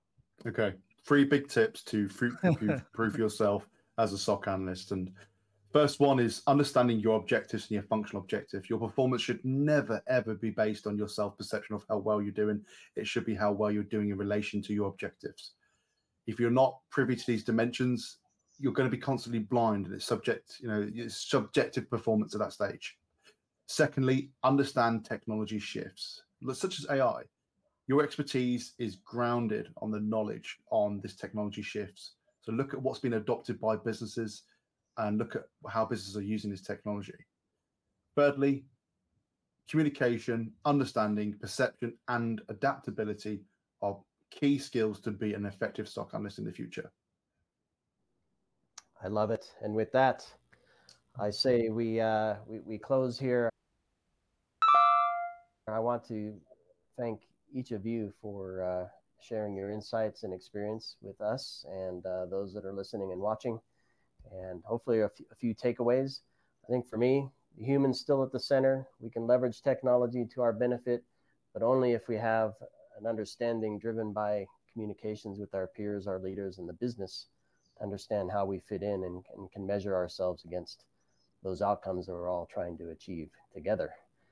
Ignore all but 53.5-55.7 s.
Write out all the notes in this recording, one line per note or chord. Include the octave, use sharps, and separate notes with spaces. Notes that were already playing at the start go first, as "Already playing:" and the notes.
E6
D6
F5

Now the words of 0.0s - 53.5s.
Okay. Three big tips to proof yourself as a SOC analyst. And First one is understanding your objectives and your functional objective. Your performance should never, ever be based on your self perception of how well you're doing. It should be how well you're doing in relation to your objectives. If you're not privy to these dimensions, you're going to be constantly blind and it's subject, you know, it's subjective performance at that stage. Secondly, understand technology shifts, such as AI. Your expertise is grounded on the knowledge on this technology shifts. So look at what's been adopted by businesses and look at how businesses are using this technology. Thirdly, communication, understanding, perception, and adaptability are key skills to be an effective SOC analyst in the future. I love it. And with that, I say we uh, we, we close here.